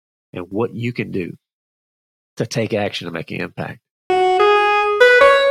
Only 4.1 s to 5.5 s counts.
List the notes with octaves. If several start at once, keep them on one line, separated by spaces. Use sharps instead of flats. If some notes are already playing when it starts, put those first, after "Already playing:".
Already playing: F#4
G#4
B4
C#5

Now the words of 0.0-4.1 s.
and what you can do to take action to make an impact.